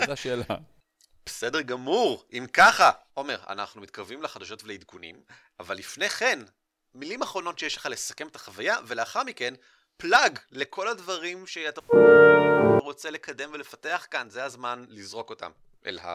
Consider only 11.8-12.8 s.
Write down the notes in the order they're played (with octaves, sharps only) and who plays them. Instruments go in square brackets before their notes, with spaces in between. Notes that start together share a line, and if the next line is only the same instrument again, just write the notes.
[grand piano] F#2 D3 F#3 A3 D4 [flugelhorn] A#4
[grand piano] A2 F3 A3 D4 G4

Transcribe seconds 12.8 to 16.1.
רוצה לקדם ולפתח כאן, זה הזמן לזרוק אותם. אל